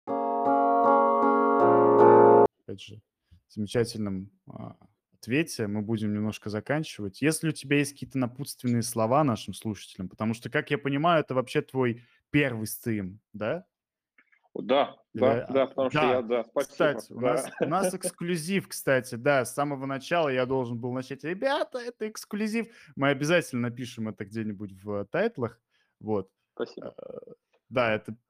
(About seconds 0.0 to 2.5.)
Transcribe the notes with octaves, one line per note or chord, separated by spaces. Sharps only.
A#3 C#4 G#4
A#3 C#4 G#4
A#3 C#4 G#4
A#3 C#4 G#4
A#2 F3 G#3
A#2 F3 G#3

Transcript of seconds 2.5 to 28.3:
опять же, замечательном а, ответе мы будем немножко заканчивать. Если у тебя есть какие-то напутственные слова нашим слушателям, потому что, как я понимаю, это вообще твой первый стрим, да? Да, да, да, потому да. что я, да, спасибо. Кстати, да. у, нас, у нас эксклюзив, кстати, да, с самого начала я должен был начать. Ребята, это эксклюзив. Мы обязательно напишем это где-нибудь в тайтлах. Вот. Спасибо. Э, да, это